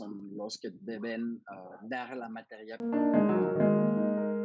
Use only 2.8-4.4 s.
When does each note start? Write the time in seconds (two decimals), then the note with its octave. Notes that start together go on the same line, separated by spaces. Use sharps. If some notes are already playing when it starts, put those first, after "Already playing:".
Already playing: A#3
2.92 D4 D#4
3.14 G#3 D#4
3.29 F#3
3.34 A#4
3.45 F#3
3.55 D#3 G#3
3.76 A#3
3.96 D#4
4.17 A#4